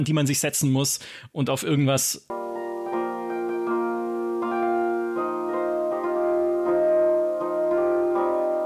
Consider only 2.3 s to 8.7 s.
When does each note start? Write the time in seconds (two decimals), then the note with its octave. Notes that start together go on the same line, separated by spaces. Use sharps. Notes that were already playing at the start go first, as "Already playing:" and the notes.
Already playing: G3 A#3 F4
2.55 A#5
2.86 G5
2.92 F3 A#3 F4 A#5
3.30 G5
3.49 G5
3.67 A#3 F4
4.42 A#3 F4 F5
4.51 G5
4.62 F5
5.16 F3 D#4 D#5
5.48 A#4 C5
5.91 F3 D#4 G4
6.04 F4
6.15 G4
6.65 F3 D#4 F4
7.40 F3 D#4
7.71 F4
7.77 G4
8.15 G3 C4 D#4 G4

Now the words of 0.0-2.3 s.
an die man sich setzen muss und auf irgendwas